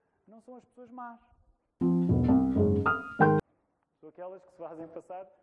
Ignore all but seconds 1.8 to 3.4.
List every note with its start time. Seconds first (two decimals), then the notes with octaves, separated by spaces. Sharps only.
1.81 F3 C4
2.09 E1 B1 B2
2.28 C2
2.55 F#1 G#2 C#4
2.86 D#6 F6
3.19 G#2 D#3 A#4 G5 C6 G6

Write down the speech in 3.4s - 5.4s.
São aquelas que se fazem passar